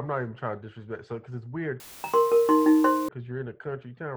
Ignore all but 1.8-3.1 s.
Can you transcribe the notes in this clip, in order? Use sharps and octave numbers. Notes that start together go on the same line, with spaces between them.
A#5
A#4 C6
A#4
D#4 C6
D#4
C5 C6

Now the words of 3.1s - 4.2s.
because you're in a country town,